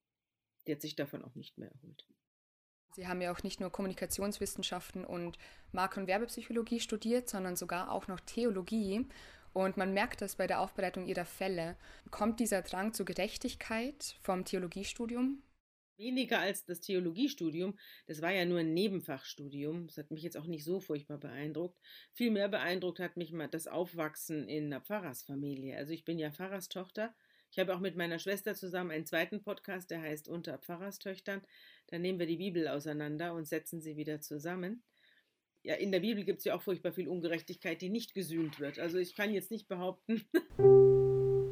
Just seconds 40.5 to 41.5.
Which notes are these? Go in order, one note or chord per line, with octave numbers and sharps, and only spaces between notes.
C3 G4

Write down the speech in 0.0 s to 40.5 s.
Die hat sich davon auch nicht mehr erholt. Sie haben ja auch nicht nur Kommunikationswissenschaften und Mark- und Werbepsychologie studiert, sondern sogar auch noch Theologie. Und man merkt das bei der Aufbereitung ihrer Fälle. Kommt dieser Drang zur Gerechtigkeit vom Theologiestudium? Weniger als das Theologiestudium, das war ja nur ein Nebenfachstudium, das hat mich jetzt auch nicht so furchtbar beeindruckt. Viel mehr beeindruckt hat mich mal das Aufwachsen in einer Pfarrersfamilie. Also ich bin ja Pfarrerstochter. Ich habe auch mit meiner Schwester zusammen einen zweiten Podcast, der heißt Unter Pfarrerstöchtern. Da nehmen wir die Bibel auseinander und setzen sie wieder zusammen. Ja, in der Bibel gibt es ja auch furchtbar viel Ungerechtigkeit, die nicht gesühnt wird. Also ich kann jetzt nicht behaupten,